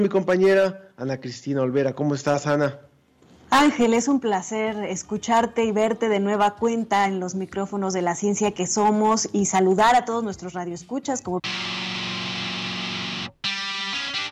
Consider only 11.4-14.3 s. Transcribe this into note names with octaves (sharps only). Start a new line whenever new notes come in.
F#2 A#2
G3
B3 C#4
G3 D4